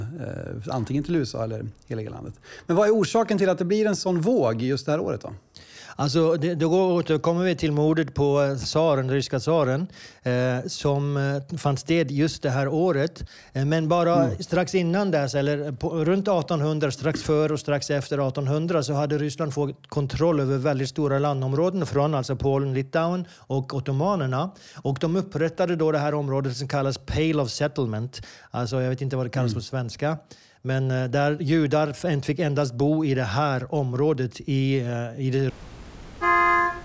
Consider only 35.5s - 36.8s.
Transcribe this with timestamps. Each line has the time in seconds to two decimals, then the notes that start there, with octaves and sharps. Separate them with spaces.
36.22 F4 G#4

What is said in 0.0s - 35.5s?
Eh, antingen till USA eller hela landet. Men vad är orsaken till att det blir en sån våg just det här året då? Alltså, det, då återkommer vi till mordet på eh, tsaren, ryska tsaren, eh, som eh, fann sted just det här året. Eh, men bara mm. strax innan dess, eller på, runt 1800, strax före och strax efter 1800, så hade Ryssland fått kontroll över väldigt stora landområden från alltså Polen, Litauen och ottomanerna. Och de upprättade då det här området som kallas Pale of Settlement. Alltså, jag vet inte vad det kallas mm. på svenska. Men eh, där judar fick endast bo i det här området i, eh, i det